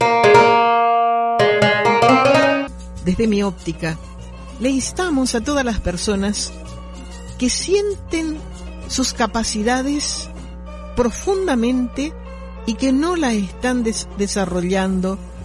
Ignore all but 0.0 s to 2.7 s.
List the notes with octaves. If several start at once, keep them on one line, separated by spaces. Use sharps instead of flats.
A#3
G#3
A#3
G#3
G#3
A#3
A#3
C4
C#4
D#4
C#4